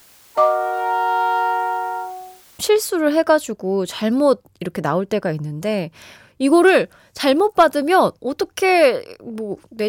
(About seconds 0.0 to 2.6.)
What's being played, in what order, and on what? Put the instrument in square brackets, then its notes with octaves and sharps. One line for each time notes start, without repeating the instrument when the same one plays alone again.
[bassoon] F#4 [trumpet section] A#4 [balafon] D#5 D6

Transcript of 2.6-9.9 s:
실수를 해가지고 잘못 이렇게 나올 때가 있는데, 이거를 잘못 받으면 어떻게 뭐내